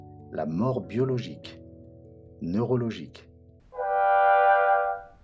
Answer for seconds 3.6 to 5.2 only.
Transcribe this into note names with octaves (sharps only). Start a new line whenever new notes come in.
B4 D5 F5 G5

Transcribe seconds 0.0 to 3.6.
la mort biologique, neurologique,